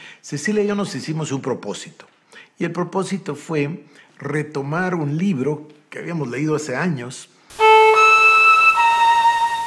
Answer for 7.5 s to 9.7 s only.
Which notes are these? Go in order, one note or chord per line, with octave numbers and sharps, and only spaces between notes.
A4
E6
A#5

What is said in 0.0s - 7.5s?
Cecilia y yo nos hicimos un propósito y el propósito fue retomar un libro que habíamos leído hace años,